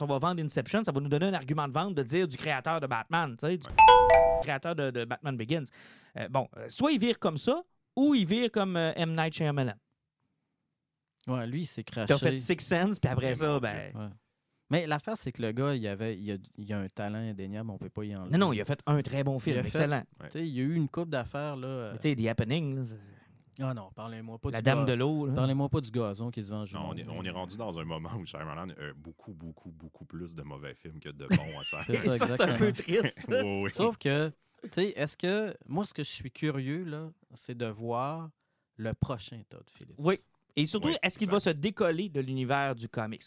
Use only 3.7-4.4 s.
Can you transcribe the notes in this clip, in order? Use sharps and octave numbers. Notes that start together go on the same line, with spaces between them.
A5
B4 B5
E5 G5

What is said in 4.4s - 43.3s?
créateur de, de Batman Begins. Euh, bon, euh, soit il vire comme ça, ou il vire comme euh, M. Night Shyamalan. Ouais, lui, il s'est craché. Tu as fait Six Sense, puis après ça, ben. Ouais. Mais l'affaire, c'est que le gars, il, avait, il, a, il a un talent indéniable, on peut pas y enlever. Non, non, il a fait un très bon film, Il a fait- excellent. Tu sais, il y a eu une coupe d'affaires, là. euh, Mais sais, The Happening, là, Ah non, parlez-moi pas La du Dame de l'eau. là. Parlez-moi pas du gazon qui se vend en Non, on, est, jumeau. on est rendu dans un moment où Shyamalan a beaucoup, beaucoup, beaucoup plus de mauvais films que de bons à ça. C'est ça, c'est un peu triste. Oui, oui. Sauf que, tu sais, est-ce que. Moi, ce que je suis curieux, là, c'est de voir le prochain Todd Phillips. Oui. Et surtout, Oui, est-ce qu'il va se décoller de l'univers du comics?